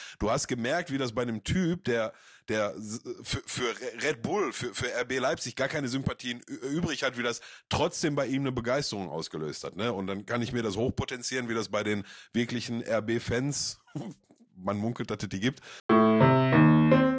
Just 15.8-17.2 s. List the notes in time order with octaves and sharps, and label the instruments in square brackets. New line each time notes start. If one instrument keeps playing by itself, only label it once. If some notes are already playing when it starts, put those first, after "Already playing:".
[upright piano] A2
C3
D#2
C4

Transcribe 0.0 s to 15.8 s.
Du hast gemerkt, wie das bei einem Typ, der, der für, für Red Bull, für, für RB Leipzig gar keine Sympathien übrig hat, wie das trotzdem bei ihm eine Begeisterung ausgelöst hat, ne? Und dann kann ich mir das hochpotenzieren, wie das bei den wirklichen RB-Fans man munkelt, dass es die gibt,